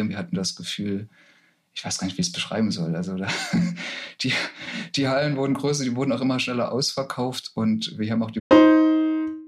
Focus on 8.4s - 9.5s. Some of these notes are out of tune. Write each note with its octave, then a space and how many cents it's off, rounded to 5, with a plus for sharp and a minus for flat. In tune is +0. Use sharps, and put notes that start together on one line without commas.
D#4 +20 C5 +0